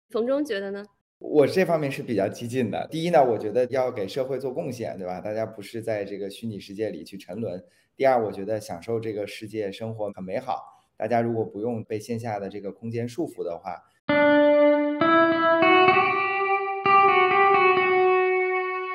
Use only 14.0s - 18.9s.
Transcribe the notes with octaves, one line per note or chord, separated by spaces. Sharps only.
D4
E4
E4
F#4
F#4
G4
G4
F#4
G4
F#4
F#4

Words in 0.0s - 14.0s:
冯中觉得呢？我这方面是比较激进的。第一呢，我觉得要给社会做贡献，对吧？大家不是在这个虚拟世界里去沉沦。第二，我觉得享受这个世界生活很美好。大家如果不用被线下的这个空间束缚的话，